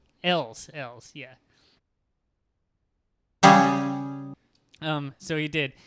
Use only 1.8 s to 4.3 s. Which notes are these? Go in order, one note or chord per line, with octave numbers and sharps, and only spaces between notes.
C#3 G3 G#4